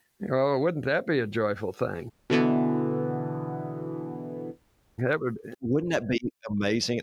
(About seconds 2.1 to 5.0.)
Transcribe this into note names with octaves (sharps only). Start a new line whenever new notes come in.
B2 D3 E3 B3